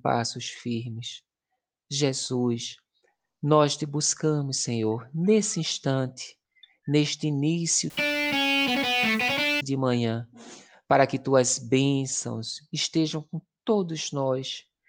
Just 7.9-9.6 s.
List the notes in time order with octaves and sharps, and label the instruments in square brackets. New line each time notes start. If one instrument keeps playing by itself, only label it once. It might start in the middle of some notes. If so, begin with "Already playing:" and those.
[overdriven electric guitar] D4
C#4
B3
C#4
B3
A3
B3
C#4
D4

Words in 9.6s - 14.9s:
de manhã, para que tuas bênçãos estejam com todos nós,